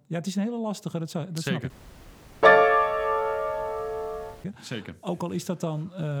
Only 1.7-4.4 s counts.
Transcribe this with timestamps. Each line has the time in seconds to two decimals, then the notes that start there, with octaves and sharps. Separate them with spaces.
2.43 A4 C#5 D#5 F5 D6 A6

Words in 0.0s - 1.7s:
Ja, het is een hele lastige, dat, dat snap ik.